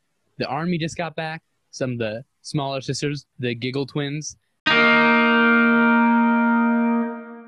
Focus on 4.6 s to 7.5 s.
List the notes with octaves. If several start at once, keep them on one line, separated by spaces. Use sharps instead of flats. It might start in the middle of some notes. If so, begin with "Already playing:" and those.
A#3 D#4